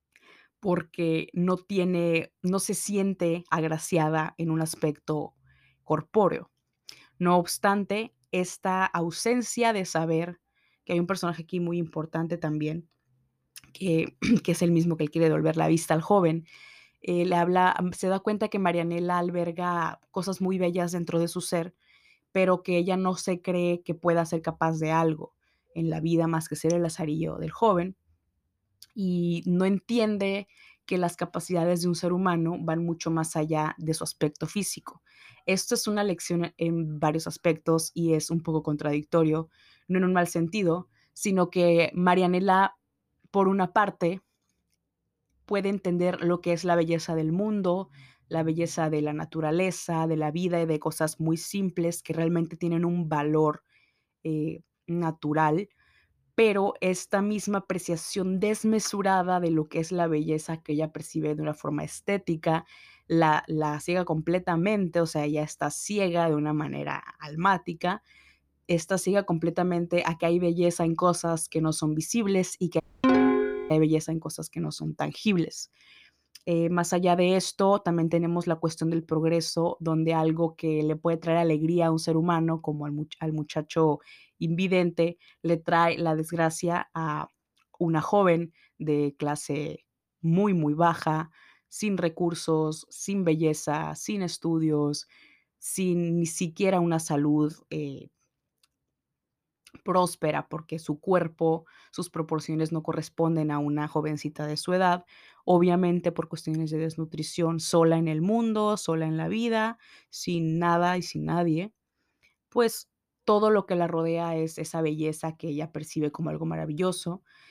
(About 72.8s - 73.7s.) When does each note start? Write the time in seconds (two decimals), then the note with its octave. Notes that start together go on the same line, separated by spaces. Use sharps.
73.04 C4
73.09 F#4
73.14 G#4